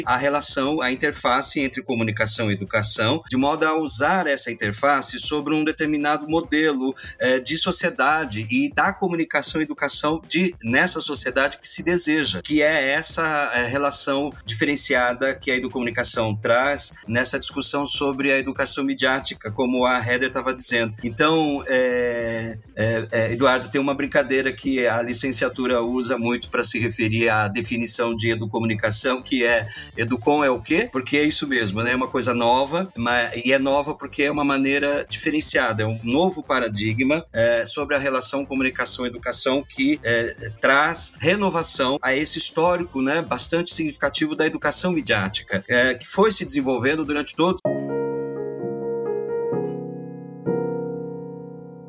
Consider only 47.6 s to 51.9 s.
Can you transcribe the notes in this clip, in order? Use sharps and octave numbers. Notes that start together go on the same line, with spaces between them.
C#3 G#3 C#4 F4 D#5
A#4
A#4
G#4
C#3 G#3 C#4 F4 A#4
A#4
G#4
A#4
A#4
C#3 F3 B3 G#4
C#3 F3 B3 A#4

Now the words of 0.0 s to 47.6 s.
a relação, a interface entre comunicação e educação, de modo a usar essa interface sobre um determinado modelo de sociedade e da comunicação e educação de, nessa sociedade que se deseja, que é essa é, relação diferenciada que a educomunicação traz nessa discussão sobre a educação midiática, como a Heather estava dizendo. Então, é, é, é, Eduardo, tem uma brincadeira que a licenciatura usa muito para se referir à definição de educomunicação, que é educom é o quê? Porque é isso mesmo, né? É uma coisa nova, mas, e é nova porque é uma maneira diferenciada, é um novo paradigma é, sobre a relação comunicação educação, educação que é, traz renovação a esse histórico né, bastante significativo da educação midiática é, que foi se desenvolvendo durante todo o